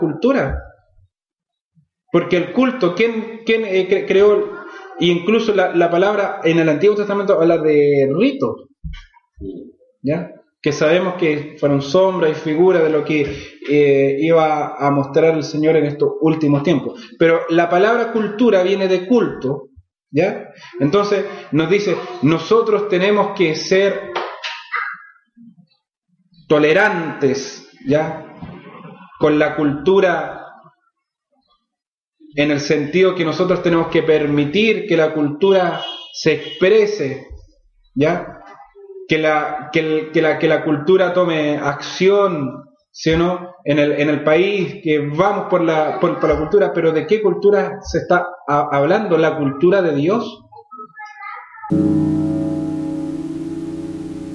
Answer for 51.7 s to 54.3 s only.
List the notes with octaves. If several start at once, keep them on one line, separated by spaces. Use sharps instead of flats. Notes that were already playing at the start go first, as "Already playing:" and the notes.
Already playing: F#2 D#3 G#3 C#4 E4